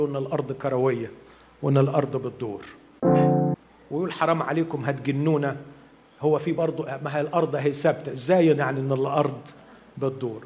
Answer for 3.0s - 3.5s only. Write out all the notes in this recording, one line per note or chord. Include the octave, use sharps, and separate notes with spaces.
D3 F3 C4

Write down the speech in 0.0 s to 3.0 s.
له إن الأرض كروية وإن الأرض بتدور.